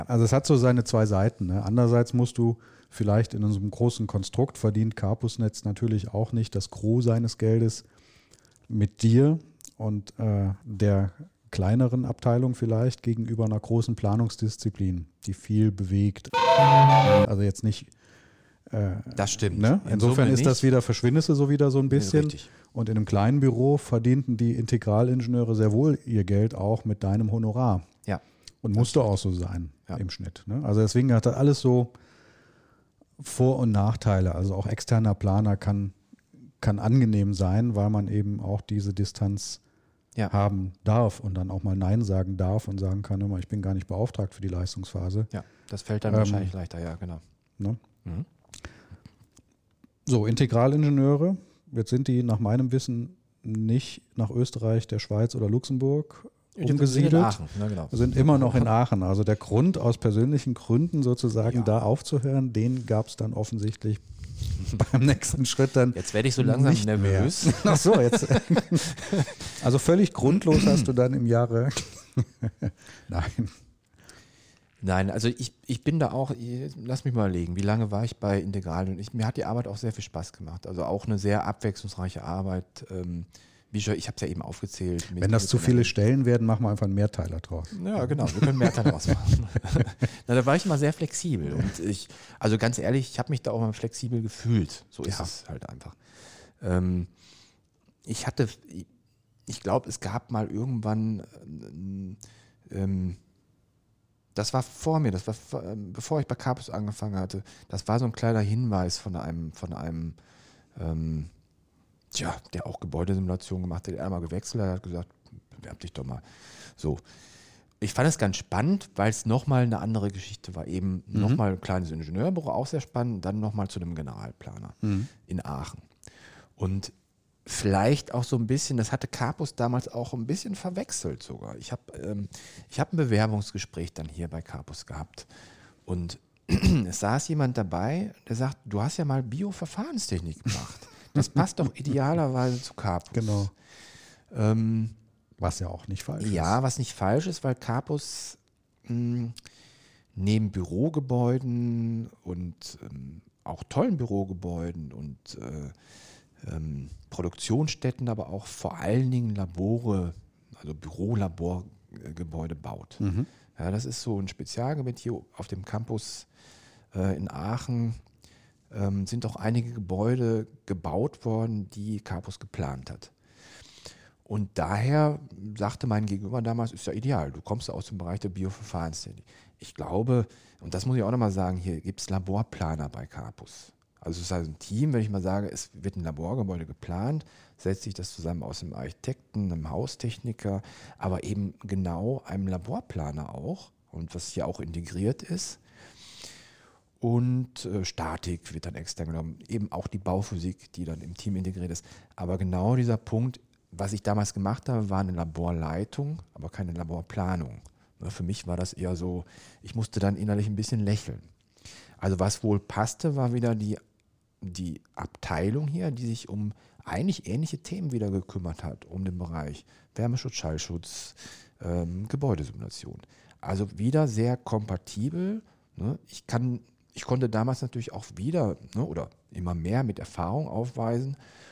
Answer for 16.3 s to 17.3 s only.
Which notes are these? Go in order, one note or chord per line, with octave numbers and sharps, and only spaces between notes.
B4 C5 A#5
E5
C#3 A5
C#5 D5 G5
G2 C5